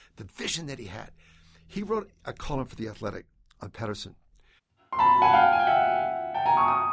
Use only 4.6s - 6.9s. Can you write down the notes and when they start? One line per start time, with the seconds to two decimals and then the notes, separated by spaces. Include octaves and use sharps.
4.92 C6
4.99 A5 B5
5.22 F#5 G#5
5.33 F5 G5
5.52 G#5
5.59 G5
5.67 E5 F#5
6.34 G5 A5
6.46 G#5 A#5
6.57 C#6 D#6
6.68 C#6 D#6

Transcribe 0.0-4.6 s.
the vision that he had. He wrote a column for the Athletic on Pettersson,